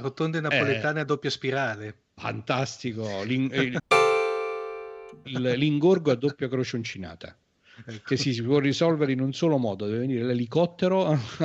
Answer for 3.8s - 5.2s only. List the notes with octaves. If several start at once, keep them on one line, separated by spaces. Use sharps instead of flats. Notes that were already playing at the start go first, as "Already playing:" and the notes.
G4 A4 C5 F5 D6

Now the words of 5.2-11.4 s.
l'ingorgo a doppia croce uncinata che si, si, può risolvere in un solo modo, deve venire l'elicottero a,